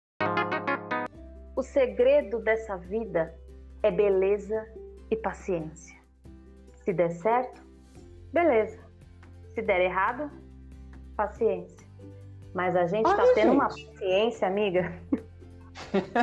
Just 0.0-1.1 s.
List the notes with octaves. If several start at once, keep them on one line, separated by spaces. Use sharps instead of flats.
G#2 D#4 F#4
F3
F4 G#4
D#4 F#4
C#4 F4
B3 D#4